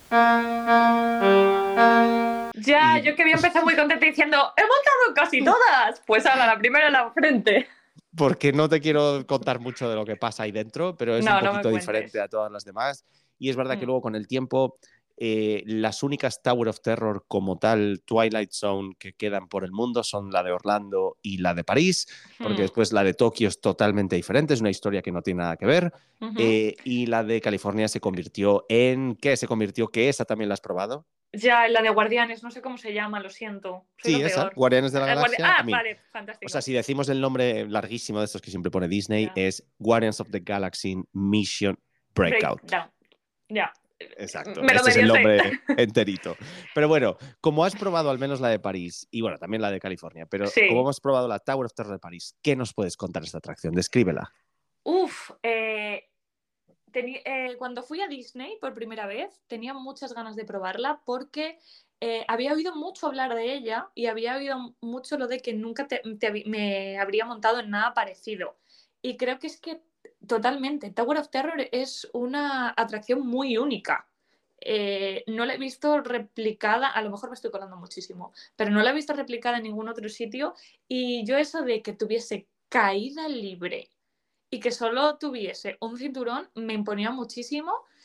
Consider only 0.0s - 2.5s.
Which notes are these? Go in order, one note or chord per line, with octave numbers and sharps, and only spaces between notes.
A#3
A#3
G3
A#3